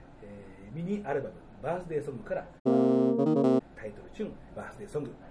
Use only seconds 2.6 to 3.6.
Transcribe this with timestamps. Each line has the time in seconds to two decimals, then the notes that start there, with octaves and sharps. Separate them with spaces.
2.66 C3 A#3
3.18 C#3
3.26 D#3
3.35 C#3
3.44 C3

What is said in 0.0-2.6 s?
えーミニアルバム、バースデーソングから